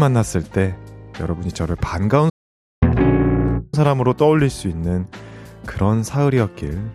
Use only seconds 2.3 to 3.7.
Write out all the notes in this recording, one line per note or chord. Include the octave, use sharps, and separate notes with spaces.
E2 B2
A#1 D3 C4 C#4 F#4